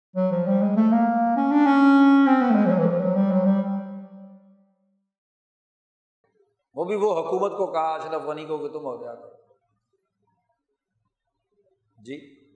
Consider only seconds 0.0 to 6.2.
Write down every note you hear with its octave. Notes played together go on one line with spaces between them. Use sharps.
F#3
F3
G3
G#3
A3
A#3
C#4
D4
C#4
C4
B3
A3
G#3
F3
F#3
E3
F3
F#3
G3
F#3
G3